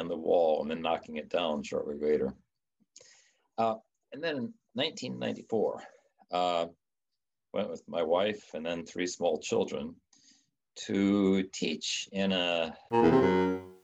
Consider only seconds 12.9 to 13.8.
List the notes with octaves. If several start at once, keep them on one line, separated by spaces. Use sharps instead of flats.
A#2
E2
C3
F#2